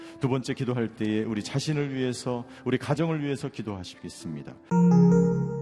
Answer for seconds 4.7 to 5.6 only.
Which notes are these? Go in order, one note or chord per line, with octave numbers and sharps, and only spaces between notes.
F3 A#4
C#3 G#4
C#2 A#4
C#2